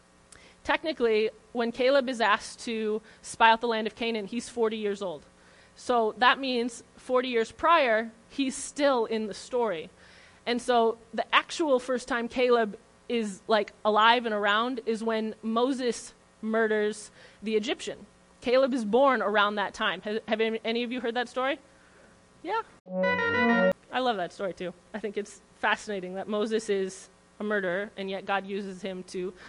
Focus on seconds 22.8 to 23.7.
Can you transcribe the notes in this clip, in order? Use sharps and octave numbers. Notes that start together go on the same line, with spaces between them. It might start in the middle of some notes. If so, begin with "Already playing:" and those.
F#3
G2 B4
G2 A#4
A#3 B4
F#3 A#4